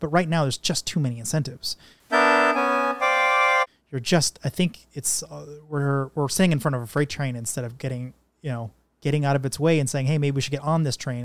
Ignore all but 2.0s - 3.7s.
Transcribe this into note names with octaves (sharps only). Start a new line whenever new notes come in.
B3 D4 A#4 E5 A5 G6
B3 C#4 G#5
C5 D5 F5 G5 D6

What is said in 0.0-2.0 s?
But right now, there's just too many incentives.